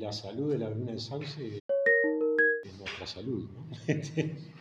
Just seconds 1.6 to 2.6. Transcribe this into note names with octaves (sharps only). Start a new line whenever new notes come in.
C#5
A#4 A#6
D#4
A#4
A#4 G#6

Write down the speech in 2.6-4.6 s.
es nuestra salud.